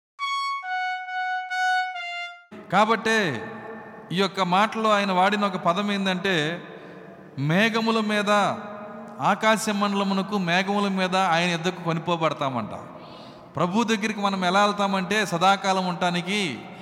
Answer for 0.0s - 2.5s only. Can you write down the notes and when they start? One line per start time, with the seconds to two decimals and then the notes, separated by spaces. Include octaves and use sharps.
0.20 C#6
0.64 F#5
1.07 F#5
1.51 F#5
1.95 F5